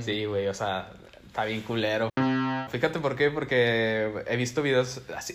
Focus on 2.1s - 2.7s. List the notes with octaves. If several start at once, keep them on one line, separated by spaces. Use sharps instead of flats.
C3